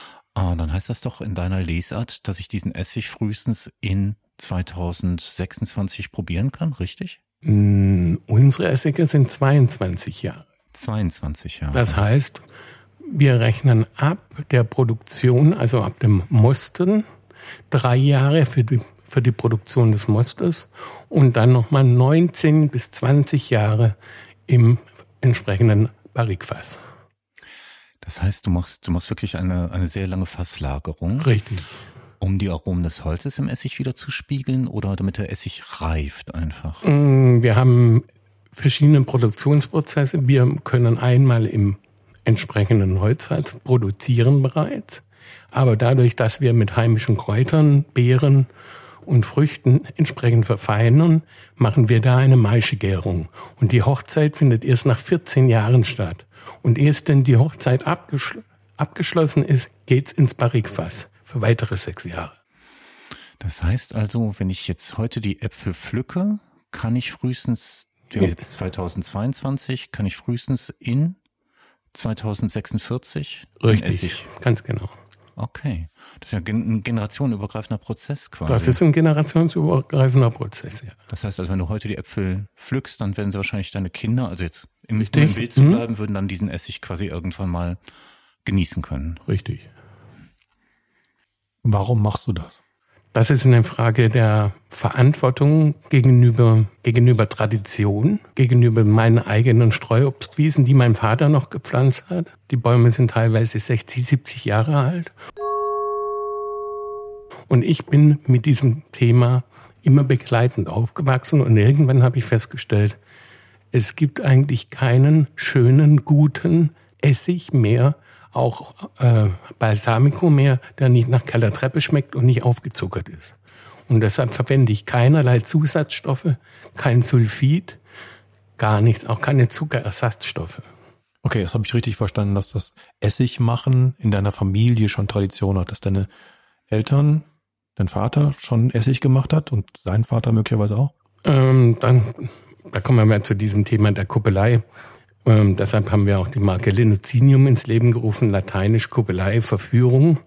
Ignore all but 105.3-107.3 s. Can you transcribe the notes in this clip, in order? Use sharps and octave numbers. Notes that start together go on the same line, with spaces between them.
G#4 F5 C#6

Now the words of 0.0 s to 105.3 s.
Ah, dann heißt das doch in deiner Lesart, dass ich diesen Essig frühestens in 2026 probieren kann, richtig? Mm, unsere Essige sind 22 Jahre. 22 Jahre. Das heißt, wir rechnen ab der Produktion, also ab dem Mosten, drei Jahre für die, für die Produktion des Mostes und dann nochmal 19 bis 20 Jahre im entsprechenden Barrikfass. Das heißt, du machst, du machst wirklich eine, eine sehr lange Fasslagerung. Richtig. Um die Aromen des Holzes im Essig wieder zu spiegeln oder damit der Essig reift einfach? Mm, wir haben verschiedene Produktionsprozesse. Wir können einmal im entsprechenden Holzfass produzieren bereits. Aber dadurch, dass wir mit heimischen Kräutern, Beeren und Früchten entsprechend verfeinern, machen wir da eine Maischegärung. Und die Hochzeit findet erst nach 14 Jahren statt. Und erst wenn die Hochzeit abgeschl abgeschlossen ist, geht's ins Barrikfass für weitere sechs Jahre. Das heißt also, wenn ich jetzt heute die Äpfel pflücke, kann ich frühestens, wir haben jetzt 2022, kann ich frühestens in 2046 Richtig, ganz genau. Okay. Das ist ja ein generationenübergreifender Prozess quasi. Das ist ein generationsübergreifender Prozess, ja. Das heißt also, wenn du heute die Äpfel pflückst, dann werden sie wahrscheinlich deine Kinder, also jetzt im, im Bild zu Mhm. bleiben, würden dann diesen Essig quasi irgendwann mal genießen können. Richtig. Warum machst du das? Das ist eine Frage der Verantwortung gegenüber, gegenüber Tradition, gegenüber meinen eigenen Streuobstwiesen, die mein Vater noch gepflanzt hat. Die Bäume sind teilweise 60, 70 Jahre alt.